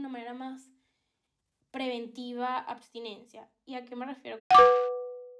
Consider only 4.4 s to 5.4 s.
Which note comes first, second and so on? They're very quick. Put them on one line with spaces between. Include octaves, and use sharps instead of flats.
F#5 D6 B4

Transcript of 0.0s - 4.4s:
una manera más preventiva abstinencia. ¿Y a qué me refiero